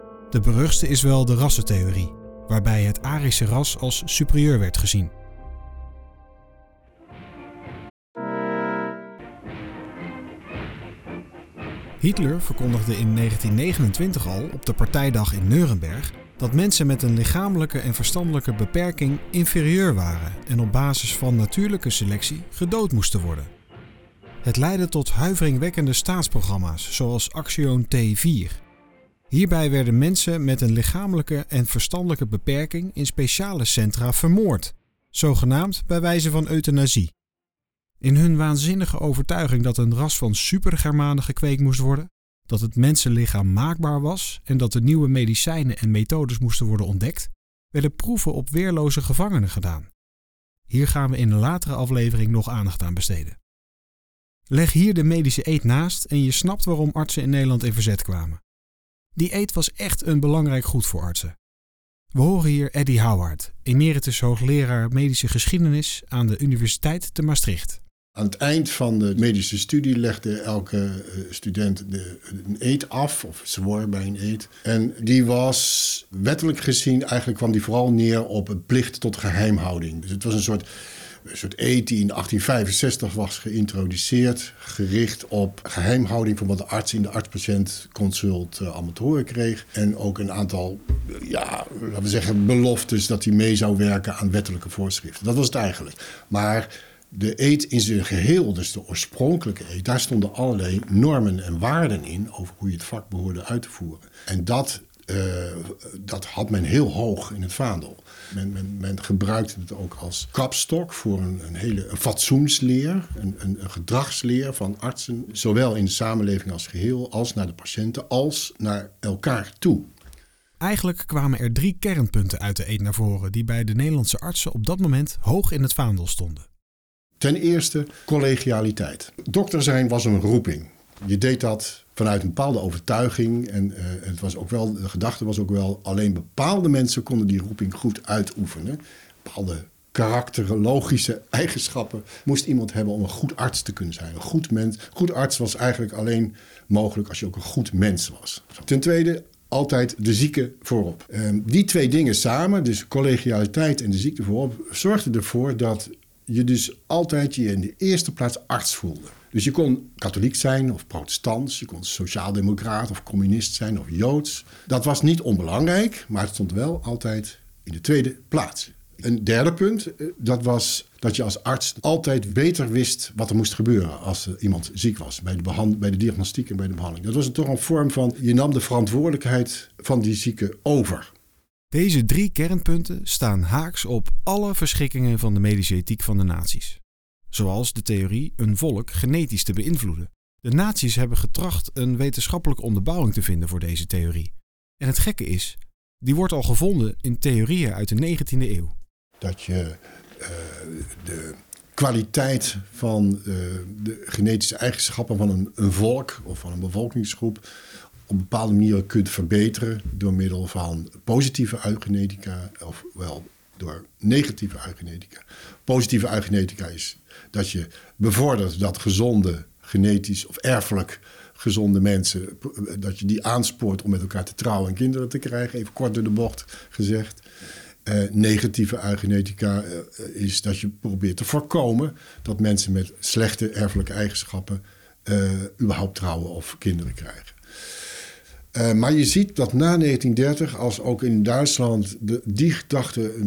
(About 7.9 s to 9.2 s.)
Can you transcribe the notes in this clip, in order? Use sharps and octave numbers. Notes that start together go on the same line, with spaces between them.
C3 G3 A#3 E4 A#4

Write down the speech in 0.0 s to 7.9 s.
De beruchtste is wel de rassentheorie, waarbij het Arische ras als superieur werd gezien.